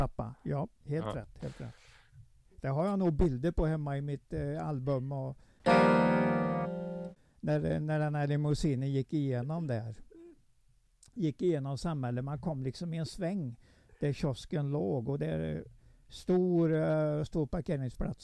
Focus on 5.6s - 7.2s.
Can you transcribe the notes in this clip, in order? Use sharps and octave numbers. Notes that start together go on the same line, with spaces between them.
D#2 F3 G3 A#3 B3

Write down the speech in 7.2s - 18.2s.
när, när den här limousinen gick igenom där. Gick igenom samhället. Man kom liksom i en sväng där kiosken låg och där är stor, eh, stor parkeringsplats.